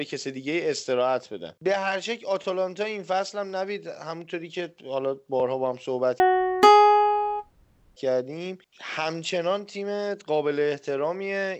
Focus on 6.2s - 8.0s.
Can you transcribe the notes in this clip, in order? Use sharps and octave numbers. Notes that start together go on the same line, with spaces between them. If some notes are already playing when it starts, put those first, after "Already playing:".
Already playing: F#4
G#4